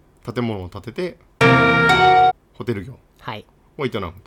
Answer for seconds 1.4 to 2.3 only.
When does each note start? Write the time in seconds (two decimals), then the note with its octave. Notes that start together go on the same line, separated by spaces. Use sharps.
1.41 E2 C3 A#3 A#4
1.89 F#4 F#5